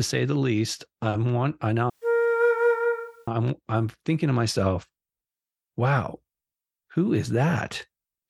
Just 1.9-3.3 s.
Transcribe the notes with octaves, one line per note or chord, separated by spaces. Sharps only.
A#4